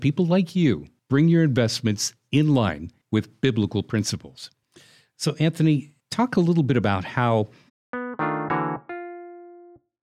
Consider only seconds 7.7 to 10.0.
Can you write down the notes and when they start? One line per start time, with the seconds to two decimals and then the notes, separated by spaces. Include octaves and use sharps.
7.93 B3
8.19 D#3 A3 D4 F4
8.50 D3 E3 A#3 F#4 C#5
8.89 F4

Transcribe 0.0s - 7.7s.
people like you bring your investments in line with biblical principles. So, Anthony, talk a little bit about how